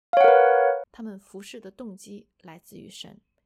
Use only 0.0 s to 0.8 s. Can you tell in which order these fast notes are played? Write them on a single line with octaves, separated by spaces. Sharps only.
F5 C#5 F#5 A#4 B4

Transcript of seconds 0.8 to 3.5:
他们服侍的动机来自于神，